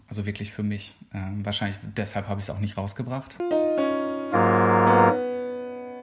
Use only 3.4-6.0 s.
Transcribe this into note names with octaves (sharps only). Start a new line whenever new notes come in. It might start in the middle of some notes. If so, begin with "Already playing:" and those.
Already playing: F4
D#4
C#4
G#2 F#3 A#3 F4 A#4
B3